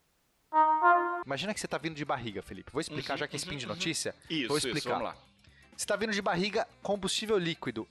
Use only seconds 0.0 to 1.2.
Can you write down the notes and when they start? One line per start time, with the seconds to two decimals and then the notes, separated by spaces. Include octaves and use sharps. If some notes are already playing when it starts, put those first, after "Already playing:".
0.53 D#4
0.83 F4